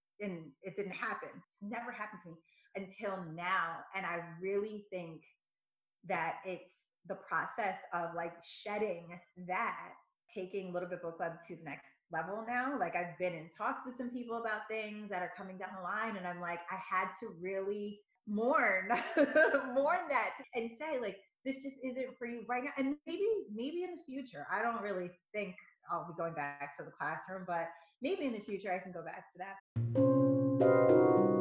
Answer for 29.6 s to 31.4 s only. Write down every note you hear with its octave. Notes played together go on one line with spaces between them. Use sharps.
A#2
C3 C#4 C5
F#4 G4 B4 C5 D#5 F5
D#4 F4 F#4 A#4
G3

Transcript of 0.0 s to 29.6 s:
and it didn't happen. Never happened to me until now. And I really think that it's the process of like shedding that, taking Little Bit Book Club to the next level now. Like I've been in talks with some people about things that are coming down the line, and I'm like, I had to really mourn, mourn that and say, like, this just isn't for you right now. And maybe, maybe in the future, I don't really think I'll be going back to the classroom, but maybe in the future I can go back to that.